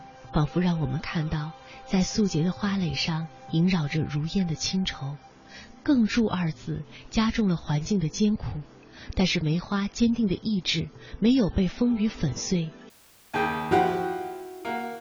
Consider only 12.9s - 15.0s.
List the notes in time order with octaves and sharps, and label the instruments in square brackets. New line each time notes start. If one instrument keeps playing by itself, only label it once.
[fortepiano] D#2 C#3 G5
[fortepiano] F3 G4 F#5 [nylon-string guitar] E4 F#4
[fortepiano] A#3 F#4